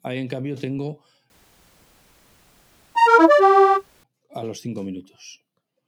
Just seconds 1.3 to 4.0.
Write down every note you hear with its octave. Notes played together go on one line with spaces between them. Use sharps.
A#5
A#4
E4
D5
G4